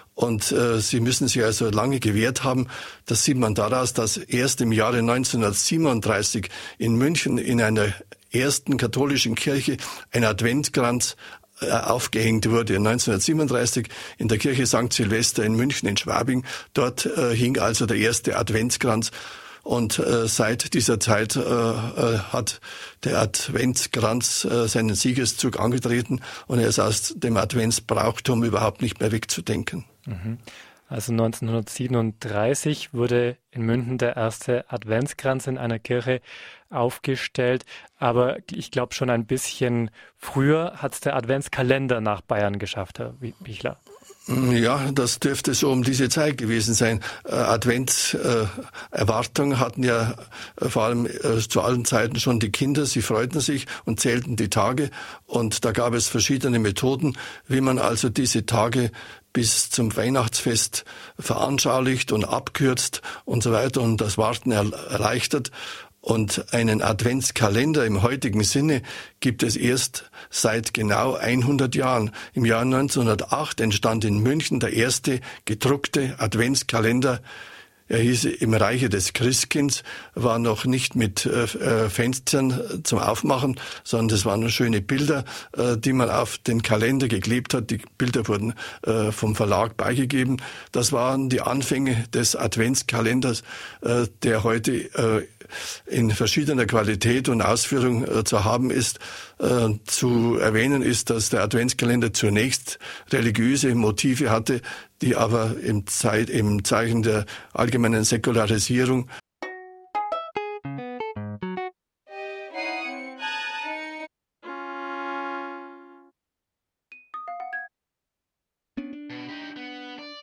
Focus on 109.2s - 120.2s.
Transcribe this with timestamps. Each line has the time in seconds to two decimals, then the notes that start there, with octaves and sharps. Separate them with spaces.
109.42 F#4
109.95 G#4
110.12 E5
110.37 G#4
110.65 C#3
110.78 B3
111.00 A4
111.16 G#2
111.43 F#3
111.57 F#4
112.09 G4 D#5
112.52 D#4 E4 C#5 F#5 D#6 C7
112.84 C4 C#7
113.19 A5 A#5 D#6 F#6 G#6
113.66 D#4 C#7
114.43 C#4 F4
116.92 D#7
117.14 D#6
117.28 F5
117.40 F#5
117.53 G#6
118.77 B3 C#4 D4
118.93 D4
119.10 B2
119.29 D#4 G4
119.56 B3
119.99 D5